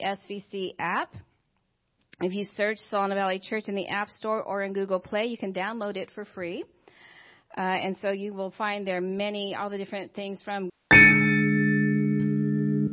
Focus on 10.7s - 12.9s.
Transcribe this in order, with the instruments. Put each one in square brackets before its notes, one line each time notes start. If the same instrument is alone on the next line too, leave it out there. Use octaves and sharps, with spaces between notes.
[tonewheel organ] D3 G#3 [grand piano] A6 C#7 D#7